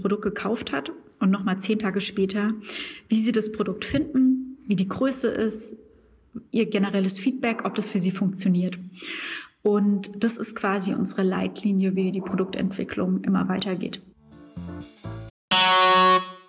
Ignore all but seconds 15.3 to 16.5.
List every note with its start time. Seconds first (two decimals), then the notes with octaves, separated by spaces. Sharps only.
15.52 F#3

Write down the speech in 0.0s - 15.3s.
Produkt gekauft hat und nochmal zehn Tage später, wie sie das Produkt finden, wie die Größe ist, ihr generelles Feedback, ob das für sie funktioniert. Und das ist quasi unsere Leitlinie, wie die Produktentwicklung immer weitergeht.